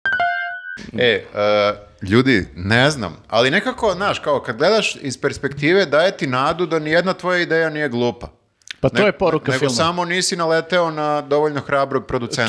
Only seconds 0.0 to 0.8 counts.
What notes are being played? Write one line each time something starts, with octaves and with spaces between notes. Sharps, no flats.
G6
F#6
F5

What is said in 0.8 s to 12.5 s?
E, e, ljudi, ne znam, ali nekako, znaš, kao kad gledaš iz perspektive, daje ti nadu da nijedna tvoja ideja nije glupa. Pa to Ne- je poruka nego filma. samo nisi naleteo na dovoljno hrabrog producenta.